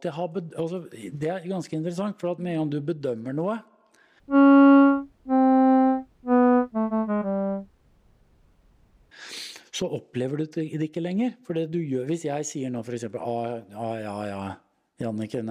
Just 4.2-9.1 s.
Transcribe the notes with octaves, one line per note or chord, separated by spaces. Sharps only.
C#4
C4
B3
A3
A3
G#3
G3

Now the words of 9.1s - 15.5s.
så opplever du det ikke lenger. For det du gjør, hvis jeg sier nå f.eks. Ah, ah, ja, ja, Janniken